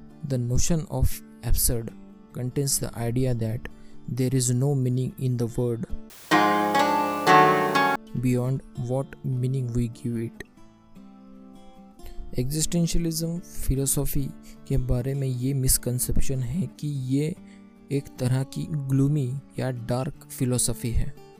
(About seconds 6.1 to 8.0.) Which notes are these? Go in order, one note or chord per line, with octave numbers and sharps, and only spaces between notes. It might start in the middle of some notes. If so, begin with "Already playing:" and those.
G#2 F3 G#3 D#4
C#4
D4
G2 D#3 F#3 A3
C#4